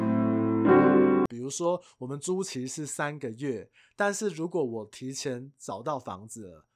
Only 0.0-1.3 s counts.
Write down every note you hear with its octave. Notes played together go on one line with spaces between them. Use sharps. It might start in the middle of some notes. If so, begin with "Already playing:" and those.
Already playing: A2 F#3 C4
D3 G3 C4 F#4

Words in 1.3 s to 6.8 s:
比如说，我们租期是三个月，但是如果我提前找到房子了。